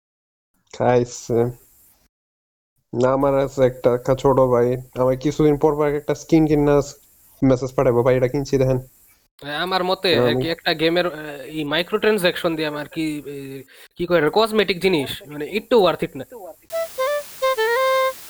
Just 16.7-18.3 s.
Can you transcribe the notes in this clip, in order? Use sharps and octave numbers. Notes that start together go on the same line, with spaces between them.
E5
C5
D5
C5
A4
A#4
C5